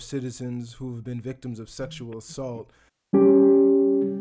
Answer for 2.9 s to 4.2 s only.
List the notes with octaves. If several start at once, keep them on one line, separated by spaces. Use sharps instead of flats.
G3 C#4 G4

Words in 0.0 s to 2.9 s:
citizens who have been victims of sexual assault?